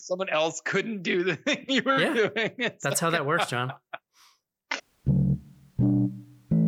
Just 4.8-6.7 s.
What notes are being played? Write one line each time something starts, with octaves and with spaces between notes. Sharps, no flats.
D2 C#3 F#3
B2 G3 B3 D4
E3 A3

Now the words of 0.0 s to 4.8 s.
Someone else couldn't do the thing you were Yeah. doing. It's that's how that works john